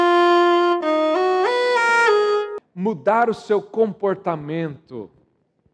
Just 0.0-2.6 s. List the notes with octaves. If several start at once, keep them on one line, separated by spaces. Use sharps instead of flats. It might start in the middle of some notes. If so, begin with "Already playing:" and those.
Already playing: F4
D#4
F#4
B4
A#4
G#4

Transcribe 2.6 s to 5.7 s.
mudar o seu comportamento.